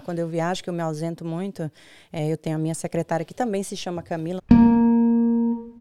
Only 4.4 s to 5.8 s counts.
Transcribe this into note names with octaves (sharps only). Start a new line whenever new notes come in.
A#3